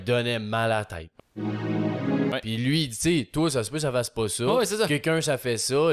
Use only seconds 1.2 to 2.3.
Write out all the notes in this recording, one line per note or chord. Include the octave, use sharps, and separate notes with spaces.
A2 E3 G#3 D#4 F#4
C3 E3 G#3 C#4 G#4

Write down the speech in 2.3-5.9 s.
Puis lui, il dit, tu sais, toi, ça se peut, ça fasse pas ça. Ça. Quelqu'un, ça fait ça.